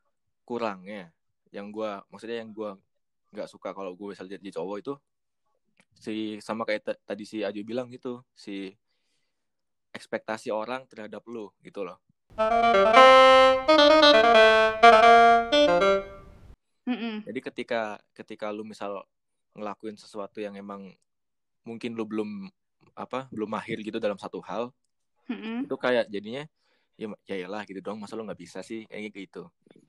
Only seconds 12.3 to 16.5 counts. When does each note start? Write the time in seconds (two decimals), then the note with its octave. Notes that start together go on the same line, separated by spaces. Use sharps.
12.39 A3
12.50 A#3
12.63 A#3
12.74 G3
12.85 A3
12.93 A#3
12.97 C4
13.68 D#4
13.78 D4
13.90 D#4
14.02 D4
14.13 A3
14.23 A#3
14.34 A3
14.83 A#3
14.92 A3
15.02 A#3
15.52 D4
15.67 F3
15.80 G3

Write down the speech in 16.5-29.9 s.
Mm-mm. jadi ketika ketika lu misal ngelakuin sesuatu yang emang mungkin lu belum apa belum mahir gitu dalam satu hal Mm-mm. itu kayak jadinya ya ya lah gitu dong masa lu nggak bisa sih kayaknya gitu